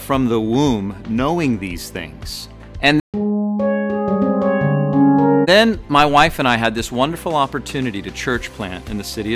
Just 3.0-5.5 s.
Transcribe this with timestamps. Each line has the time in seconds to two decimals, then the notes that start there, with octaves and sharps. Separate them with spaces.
3.14 G#3
3.59 C#5
3.90 G#4
4.08 G3
4.22 C4
4.42 C#5
4.61 D3
4.93 C#4
5.18 A#4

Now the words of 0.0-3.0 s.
from the womb knowing these things. And